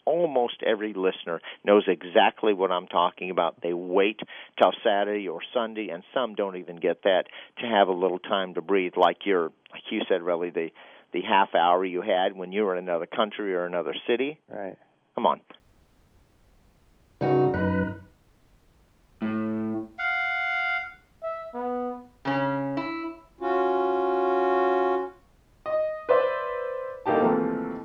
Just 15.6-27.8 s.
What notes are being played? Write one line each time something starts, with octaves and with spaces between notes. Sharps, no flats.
G2 C#3 D#4 F#4
F#2 D#4 B4
A2
F5 F#5
E5
B3
C#3 C#4
E4
C#4 F4 F#4
D#5
B4 C5 D5 E5
C2 D3 A#3 D#4 G4 A5
D#2 C3 E3 F3 G#3 A3